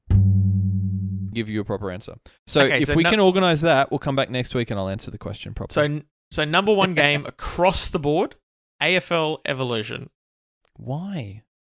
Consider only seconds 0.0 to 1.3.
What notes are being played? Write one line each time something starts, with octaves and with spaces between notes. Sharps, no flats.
G2 F#3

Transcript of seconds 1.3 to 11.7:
give you a proper answer. So Okay, if so we no- can organize that, we'll come back next week and I'll answer the question properly. So so number one game across the board, AFL Evolution. why?